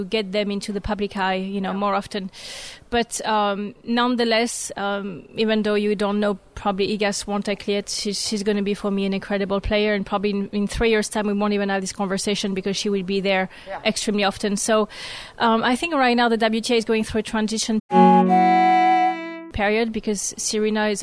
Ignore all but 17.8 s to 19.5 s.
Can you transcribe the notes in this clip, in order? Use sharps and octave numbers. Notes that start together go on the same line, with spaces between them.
F#3 A#3 G#5
E4 F#5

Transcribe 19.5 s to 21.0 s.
period because Serena is